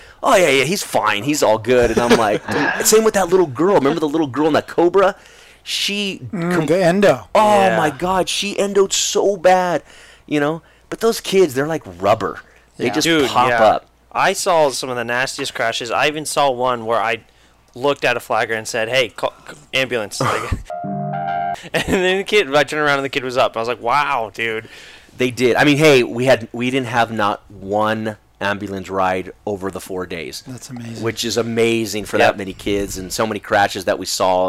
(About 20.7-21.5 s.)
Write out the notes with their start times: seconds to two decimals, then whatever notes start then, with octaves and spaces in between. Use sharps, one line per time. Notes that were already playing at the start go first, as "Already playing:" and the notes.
Already playing: D#5 F5
20.84 D3 G3
21.13 F5 G5
21.28 F5 G5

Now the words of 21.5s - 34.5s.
and then the kid, I turned around and the kid was up. I was like, "Wow, dude!" They did. I mean, hey, we had we didn't have not one ambulance ride over the four days, That's amazing. which is amazing for Yep. that many kids and so many crashes that we saw.